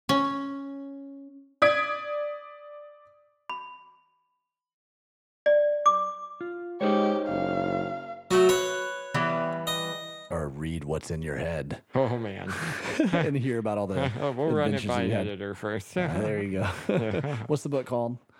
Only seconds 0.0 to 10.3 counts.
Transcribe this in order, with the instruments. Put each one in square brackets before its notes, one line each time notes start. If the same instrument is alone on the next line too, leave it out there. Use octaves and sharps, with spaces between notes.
[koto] C#4
[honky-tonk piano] D5 D#6 G#6 B6 D7
[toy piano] B5
D5
D6
[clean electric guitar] F4
[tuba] G#3 [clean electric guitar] D#4 C5 C#5 [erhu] G4
[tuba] F#1 [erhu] F5
[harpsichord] F#3 [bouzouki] A3 F#4
[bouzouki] B4 [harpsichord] C#5
[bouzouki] E3 G3 B3
[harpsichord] D#5